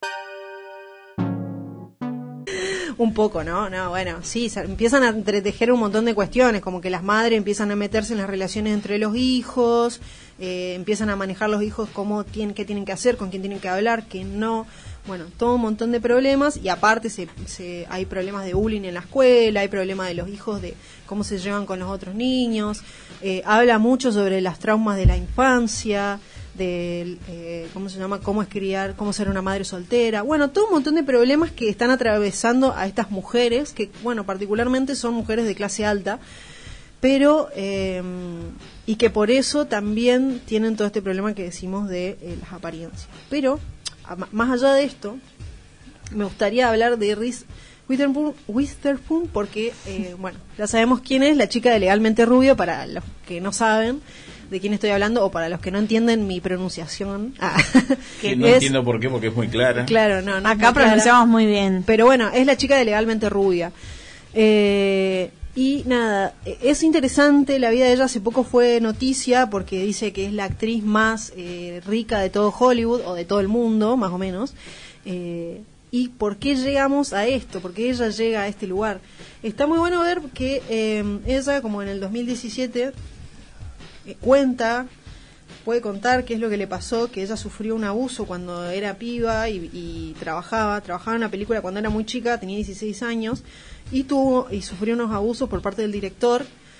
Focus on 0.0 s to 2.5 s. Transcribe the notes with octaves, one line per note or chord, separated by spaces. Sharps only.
G4 D5 A#5 F#6 G6 D#7
A2 D#3 F3 F#3 C#4
D3 B3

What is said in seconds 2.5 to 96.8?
un poco, ¿no? No, bueno, sí, se empiezan a entretejer un montón de cuestiones, como que las madres empiezan a meterse en las relaciones entre los hijos, eh, empiezan a manejar los hijos cómo tienen, qué tienen que hacer, con quién tienen que hablar, qué no. bueno, todo un montón de problemas y aparte se, se- hay problemas de bullying en la escuela, hay problemas de los hijos de cómo se llevan con los otros niños, eh, habla mucho sobre las traumas de la infancia, de eh, cómo se llama, cómo es criar, cómo ser una madre soltera, bueno, todo un montón de problemas que están atravesando a estas mujeres, que bueno, particularmente son mujeres de clase alta, pero eh, y que por eso también tienen todo este problema que decimos de eh, las apariencias. Pero a- más allá de esto, me gustaría hablar de Reese Witherspoon, Witherspoon porque, eh, bueno, ya sabemos quién es, la chica de Legalmente Rubio, para los que no saben de quién estoy hablando o para los que no entienden mi pronunciación. Ah, Que no es- entiendo por qué, porque es muy clara. Claro, no, no Acá muy clara. pronunciamos muy bien. Pero bueno, es la chica de legalmente rubia. Eh, y nada, eh, es interesante, la vida de ella hace poco fue noticia porque dice que es la actriz más eh, rica de todo Hollywood o de todo el mundo, más o menos. Eh, ¿Y por qué llegamos a esto? ¿Por qué ella llega a este lugar? Está muy bueno ver que eh, ella, como en el 2017, eh, cuenta, puede contar qué es lo que le pasó, que ella sufrió un abuso cuando era piba y, y trabajaba, trabajaba en una película cuando era muy chica, tenía 16 años, y tuvo y sufrió unos abusos por parte del director